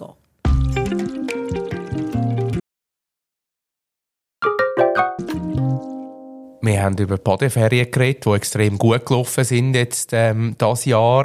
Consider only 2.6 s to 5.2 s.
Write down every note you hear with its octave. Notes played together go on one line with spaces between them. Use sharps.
G#4 A4 D6 F6
C5 D6 F6 A#6
F4 G4 C5 D5 E5 G5
F#5 C#6 D#6 F#6 G6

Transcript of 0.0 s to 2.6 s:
gehen.